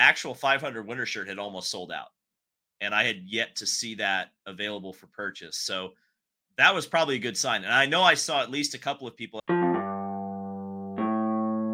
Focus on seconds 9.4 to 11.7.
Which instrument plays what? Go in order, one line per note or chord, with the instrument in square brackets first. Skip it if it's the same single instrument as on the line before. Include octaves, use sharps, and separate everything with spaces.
[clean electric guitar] F3
F2
G2
A2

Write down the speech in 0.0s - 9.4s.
actual 500 winter shirt had almost sold out. And I had yet to see that available for purchase. So that was probably a good sign. And I know I saw at least a couple of people